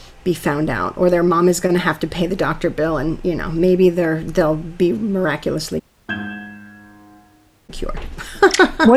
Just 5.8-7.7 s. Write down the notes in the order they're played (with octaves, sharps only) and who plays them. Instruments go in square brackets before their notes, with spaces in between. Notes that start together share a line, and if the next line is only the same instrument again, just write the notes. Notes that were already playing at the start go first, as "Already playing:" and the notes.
[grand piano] G#2 G6 G#6 E7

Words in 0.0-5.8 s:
be found out or their mom is going to have to pay the doctor bill and you know maybe they're they'll be miraculously